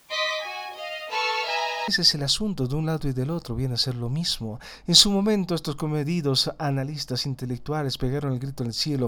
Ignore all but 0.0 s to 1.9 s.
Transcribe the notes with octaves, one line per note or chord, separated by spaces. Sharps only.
D#5 C6 D6 B6
F#4 G#5
D#5 F5
A4 B4 A5 C#6 E6 F6
B4 D#5 E5 G#5 A#5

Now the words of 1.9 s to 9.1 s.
ese es el asunto, de un lado y del otro viene a ser lo mismo. En su momento estos comedidos analistas intelectuales pegaron el grito al cielo